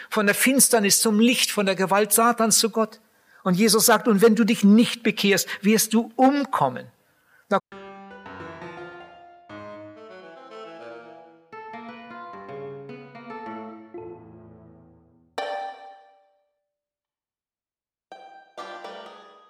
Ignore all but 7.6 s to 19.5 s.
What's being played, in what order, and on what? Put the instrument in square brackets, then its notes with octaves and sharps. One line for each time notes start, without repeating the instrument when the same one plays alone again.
[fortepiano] G3
B4
F#2
E3
F3
F4
F5
G#2
[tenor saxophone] A3
F#3
E3
C4
A3
E3
A#2
A#3
E3
[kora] A4
A#3
B4
F4
G2
C#3
B3
A#3
A4
A2
[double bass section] E2 A2 [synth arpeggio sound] F4 A4
[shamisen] D5 G5
[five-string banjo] G5
G3 D4 F4 G4 F5
G3 A3 A#4 B4
G#4